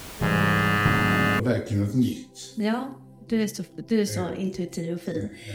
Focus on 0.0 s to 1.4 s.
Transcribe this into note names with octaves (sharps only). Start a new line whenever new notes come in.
G#2 C3 E3 G3
D3 F#3 A3 C4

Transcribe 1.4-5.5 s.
väg till något nytt. Ja, Du är så, du är så intuitiv och fin.